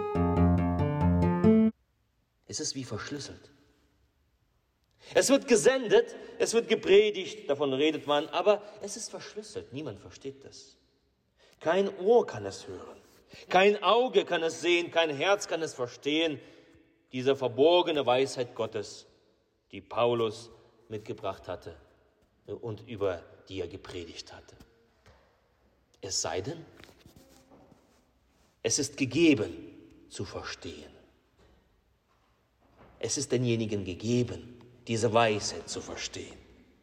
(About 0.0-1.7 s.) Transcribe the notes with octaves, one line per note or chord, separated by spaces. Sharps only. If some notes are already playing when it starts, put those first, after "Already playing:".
Already playing: G#4
F2
F2
F2
D3
F2
F3
A3